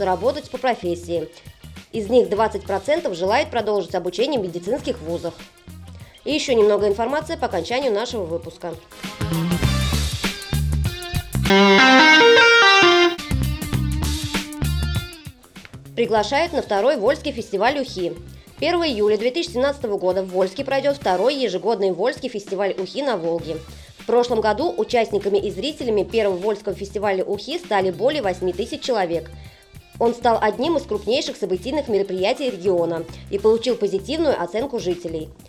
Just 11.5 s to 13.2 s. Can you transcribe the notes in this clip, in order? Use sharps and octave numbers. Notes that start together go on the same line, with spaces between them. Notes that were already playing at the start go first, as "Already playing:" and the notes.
Already playing: G3
C4
D#4
A#4
C5
A#4
G4
F4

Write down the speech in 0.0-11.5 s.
работать по профессии. Из них 20% желает продолжить обучение в медицинских вузах. И еще немного информации по окончанию нашего выпуска.